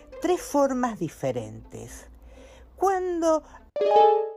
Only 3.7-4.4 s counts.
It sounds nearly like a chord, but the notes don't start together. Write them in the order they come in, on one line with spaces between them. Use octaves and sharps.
D5 G#4 D#5 G#5 A4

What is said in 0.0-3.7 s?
tres formas diferentes. Cuando